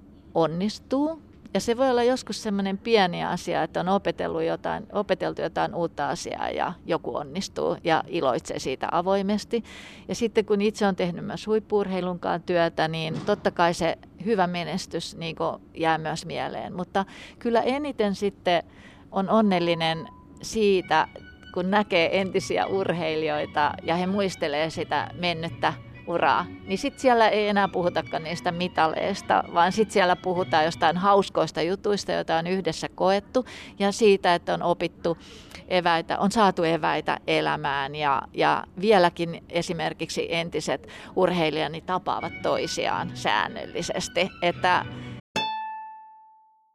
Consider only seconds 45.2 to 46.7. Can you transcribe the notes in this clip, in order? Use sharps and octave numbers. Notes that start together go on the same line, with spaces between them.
A5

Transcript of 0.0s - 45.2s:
onnistuu ja se voi olla joskus semmoinen pieni asia, että on opetellut jotain, opeteltu jotain uutta asiaa ja joku onnistuu ja iloitsee siitä avoimesti. Ja sitten kun itse on tehnyt myös huippuurheilunkaan työtä, niin totta kai se hyvä menestys niin jää myös mieleen. Mutta kyllä eniten sitten on onnellinen siitä, kun näkee entisiä urheilijoita ja he muistelee sitä mennyttä uraa, niin sitten siellä ei enää puhutakaan niistä mitaleista, vaan sitten siellä puhutaan jostain hauskoista jutuista, joita on yhdessä koettu ja siitä, että on opittu eväitä, on saatu eväitä elämään ja, ja vieläkin esimerkiksi entiset urheilijani tapaavat toisiaan säännöllisesti, että